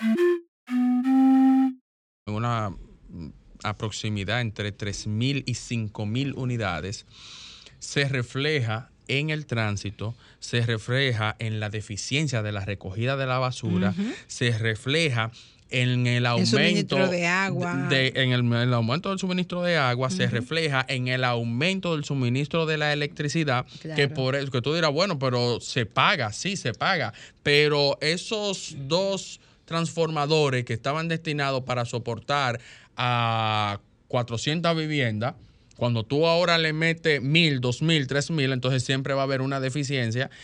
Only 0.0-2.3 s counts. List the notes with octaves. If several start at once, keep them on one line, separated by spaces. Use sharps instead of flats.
A3
F4
B3
C4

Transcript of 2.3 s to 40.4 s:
una a proximidad entre 3.000 y 5.000 unidades, se refleja en el tránsito, se refleja en la deficiencia de la recogida de la basura, se refleja en el aumento de agua. de- en el, el aumento del suministro de agua se refleja en el aumento del suministro de la electricidad que por eso que tú dirás bueno pero se paga sí se paga pero esos dos transformadores que estaban destinados para soportar a 400 viviendas cuando tú ahora le metes mil, dos mil, tres mil, entonces siempre va a haber una deficiencia